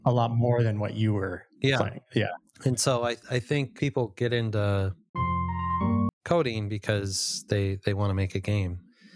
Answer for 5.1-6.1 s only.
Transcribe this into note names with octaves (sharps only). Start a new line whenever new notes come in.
F2 C3 F3 C6
A#5
A#5
C6
G2 G3 A#3 C#6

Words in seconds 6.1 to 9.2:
coding because they, they want to make a game.